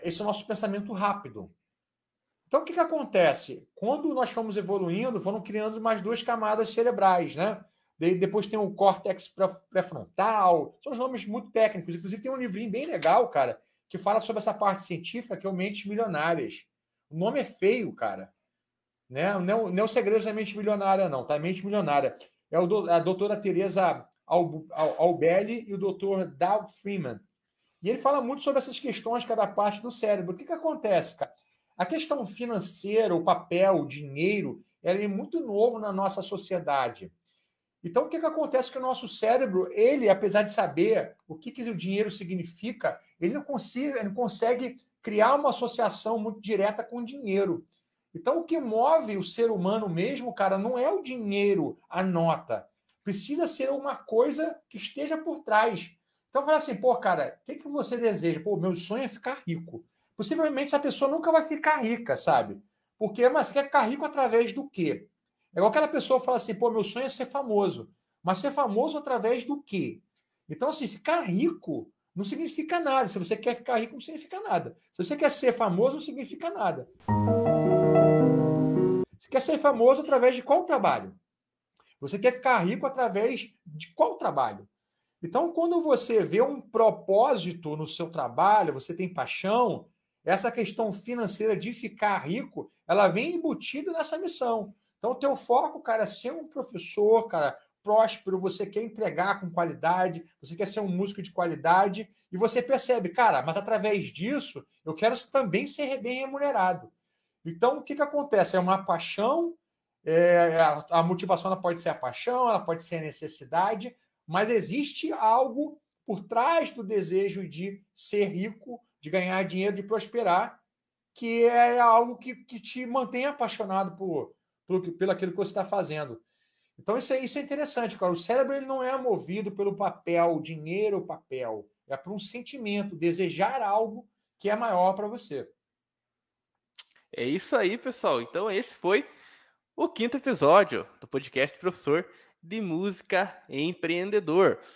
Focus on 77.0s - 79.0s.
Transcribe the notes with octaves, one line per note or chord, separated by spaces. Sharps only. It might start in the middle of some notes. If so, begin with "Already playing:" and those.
G#2 A#5
A#3 E5
D#3 E5
F#3
E5
D#3
E5
D#3
C3 B4
D#3
C3
F#3